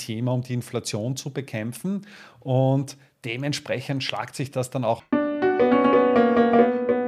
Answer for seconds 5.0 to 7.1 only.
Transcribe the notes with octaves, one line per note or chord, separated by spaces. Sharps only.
D4
F#4
B3
C#4
C#4
B3
A#3
A#3
A#3
B3
B3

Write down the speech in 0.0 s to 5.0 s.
Thema, um die Inflation zu bekämpfen. Und dementsprechend schlagt sich das dann auch